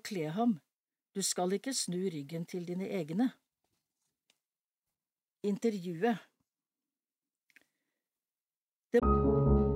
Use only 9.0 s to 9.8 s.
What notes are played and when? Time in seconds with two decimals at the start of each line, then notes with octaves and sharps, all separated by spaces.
9.02 C#2 D#6
9.24 C#3 A3
9.46 C#2